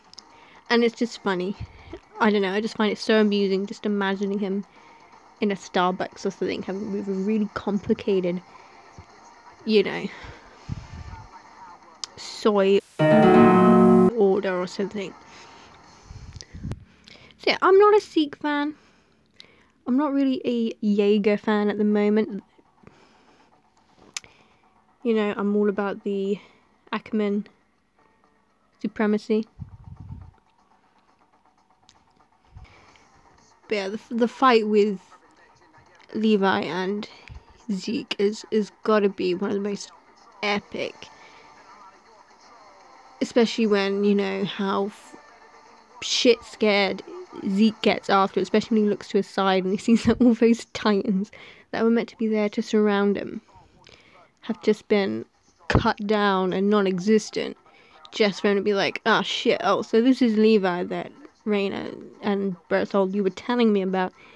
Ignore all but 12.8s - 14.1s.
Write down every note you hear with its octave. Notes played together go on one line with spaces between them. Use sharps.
D#3
A2
F#3
A#2